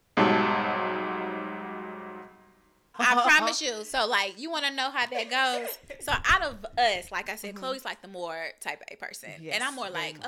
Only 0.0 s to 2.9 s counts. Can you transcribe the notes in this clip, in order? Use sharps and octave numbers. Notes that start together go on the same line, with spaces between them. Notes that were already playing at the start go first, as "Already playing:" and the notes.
B1 G#2 F#3 G3 A5